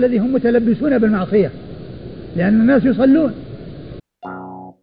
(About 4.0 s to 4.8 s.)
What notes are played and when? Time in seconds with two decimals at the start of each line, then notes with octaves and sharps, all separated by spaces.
4.23 B1 F#2 F5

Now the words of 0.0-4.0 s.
الذي هم متلبسون بالمعصية لأن الناس يصلون.